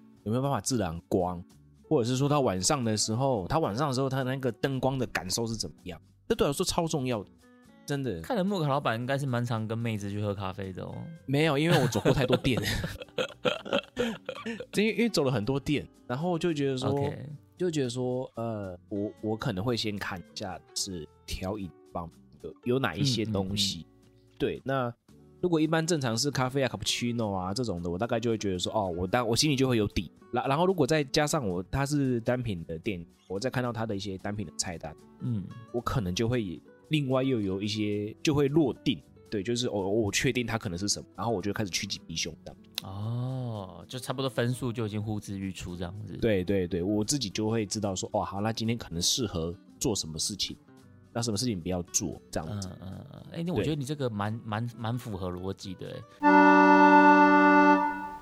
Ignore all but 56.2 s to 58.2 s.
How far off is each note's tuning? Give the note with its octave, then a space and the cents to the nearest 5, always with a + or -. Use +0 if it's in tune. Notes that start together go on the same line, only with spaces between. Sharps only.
F#3 +45 D4 +0 A5 +20